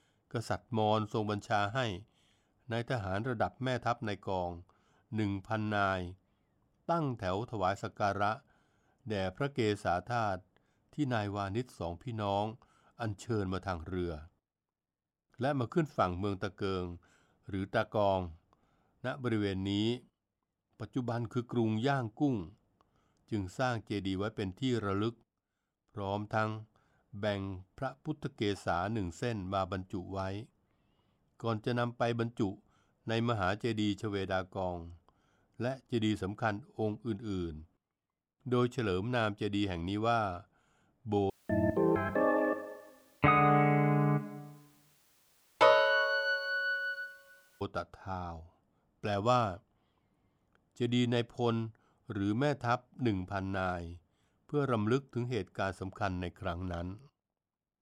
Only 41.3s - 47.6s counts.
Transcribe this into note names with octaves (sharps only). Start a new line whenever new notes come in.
F#2 A2 D#4 E4 A5
E3 G3 G4 A4 C5
G2 E5 G5 G#5 C6
C4 D#4 G#4 C#5 D5 A5
D3 G#3 F#5 D#6
A4 B4 C#5 D#5 F#6